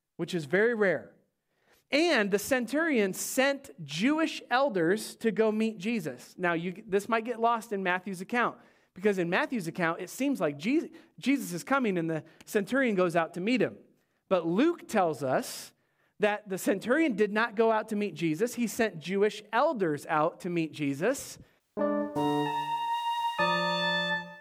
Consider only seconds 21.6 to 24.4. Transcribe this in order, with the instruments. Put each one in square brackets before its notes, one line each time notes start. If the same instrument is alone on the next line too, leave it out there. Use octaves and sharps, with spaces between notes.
[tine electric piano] G#3 D4 D5
[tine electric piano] D3 [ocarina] A#5
[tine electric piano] A5
[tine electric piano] F3 D5 D#6 [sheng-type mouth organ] A5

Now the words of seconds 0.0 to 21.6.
which is very rare. And the centurion sent Jewish elders to go meet Jesus. Now, you, this might get lost in Matthew's account because in Matthew's account, it seems like Jesus, Jesus is coming and the centurion goes out to meet him. But Luke tells us that the centurion did not go out to meet Jesus. He sent Jewish elders out to meet Jesus.